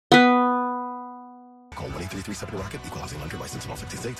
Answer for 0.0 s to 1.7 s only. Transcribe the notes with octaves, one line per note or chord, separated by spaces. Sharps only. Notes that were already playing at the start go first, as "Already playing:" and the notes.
B3 B4